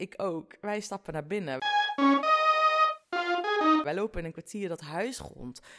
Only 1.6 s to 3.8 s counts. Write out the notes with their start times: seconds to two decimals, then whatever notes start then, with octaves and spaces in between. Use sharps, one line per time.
1.62 G#5
1.98 C#4
2.23 D#5
3.13 F4
3.44 G#4
3.61 D#4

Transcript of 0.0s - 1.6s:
Ik ook. Wij stappen naar binnen.